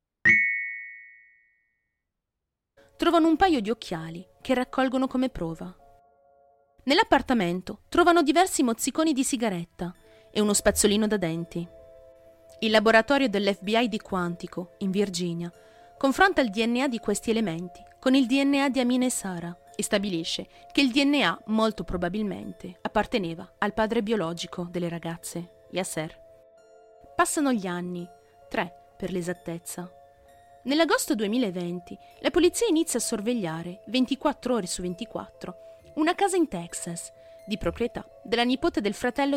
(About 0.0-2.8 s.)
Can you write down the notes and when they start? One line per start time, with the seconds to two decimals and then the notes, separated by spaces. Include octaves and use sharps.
0.25 A#6 B6 C#7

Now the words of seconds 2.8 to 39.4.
trovano un paio di occhiali che raccolgono come prova. Nell'appartamento trovano diversi mozziconi di sigaretta e uno spazzolino da denti. Il laboratorio dell'FBI di Quantico, in Virginia, confronta il DNA di questi elementi con il DNA di Amina e Sara e stabilisce che il DNA molto probabilmente apparteneva al padre biologico delle ragazze, Yasser. Passano gli anni, tre per l'esattezza. Nell'agosto 2020 la polizia inizia a sorvegliare 24 ore su 24 una casa in Texas, di proprietà della nipote del fratello